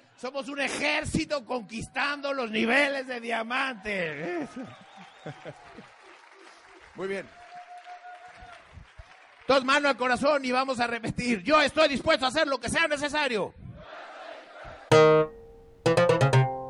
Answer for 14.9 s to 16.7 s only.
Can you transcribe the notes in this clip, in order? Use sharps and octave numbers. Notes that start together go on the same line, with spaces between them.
D#3
E3
F3
E3
C#3
C3